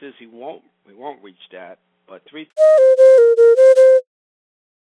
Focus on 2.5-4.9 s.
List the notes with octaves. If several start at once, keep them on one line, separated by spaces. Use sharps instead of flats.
D#5
C5
C5
A#4
A#4
C5
C5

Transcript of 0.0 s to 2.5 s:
is he won't he won't reach that, but three